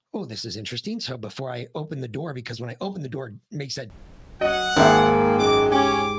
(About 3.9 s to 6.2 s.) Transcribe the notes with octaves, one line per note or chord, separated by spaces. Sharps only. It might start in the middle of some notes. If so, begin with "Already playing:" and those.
F#3 D#5 F#5
G#1 G#2 A#3 G#4 E5
F#2 G#3 D6
C#4 G4 D6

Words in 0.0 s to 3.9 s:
oh, this is interesting. So before I open the door, because when I open the door, it makes that